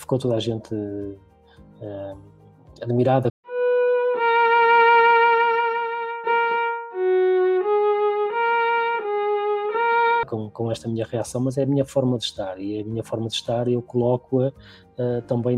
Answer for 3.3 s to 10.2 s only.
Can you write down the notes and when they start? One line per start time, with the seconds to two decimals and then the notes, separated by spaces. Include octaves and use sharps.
3.48 B4
4.17 A#4
6.25 A#4
6.94 F#4
7.64 G#4
8.33 A#4
9.03 G#4
9.72 A#4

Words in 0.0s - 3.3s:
ficou toda a gente eh, admirada